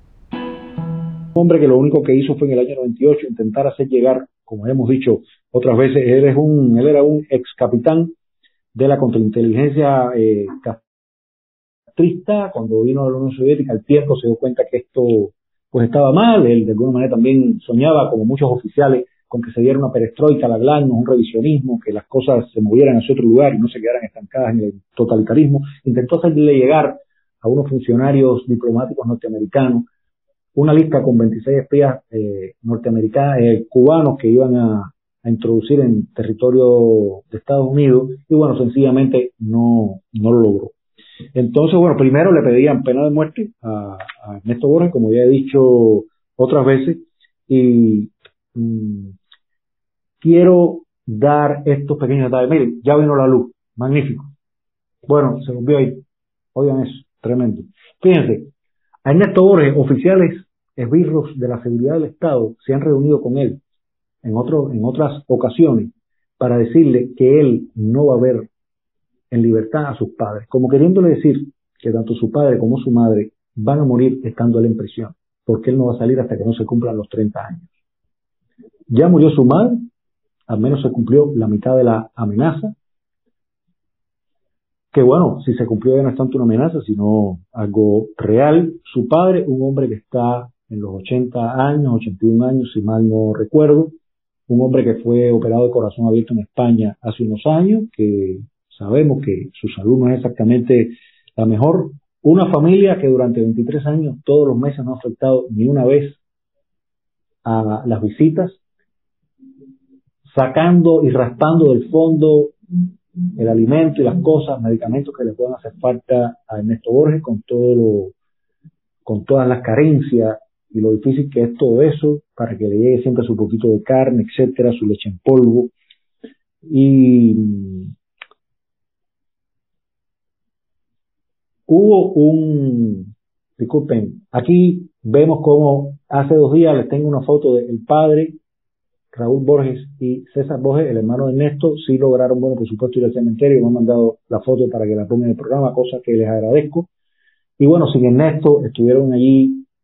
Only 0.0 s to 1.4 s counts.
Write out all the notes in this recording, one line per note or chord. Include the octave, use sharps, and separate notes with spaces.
B3 E4 B4
E3